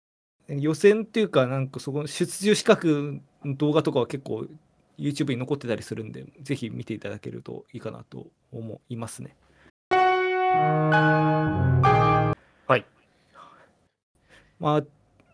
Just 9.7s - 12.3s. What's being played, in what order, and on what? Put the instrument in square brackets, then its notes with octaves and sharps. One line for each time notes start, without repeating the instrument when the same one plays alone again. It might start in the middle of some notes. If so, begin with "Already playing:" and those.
[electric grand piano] F#4 F#5
[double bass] D#3
[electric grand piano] G#5 F#6
[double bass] F#2 C3
[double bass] A#1 D#3 [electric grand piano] G#4 G5 D6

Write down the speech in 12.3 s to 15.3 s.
はい。まあ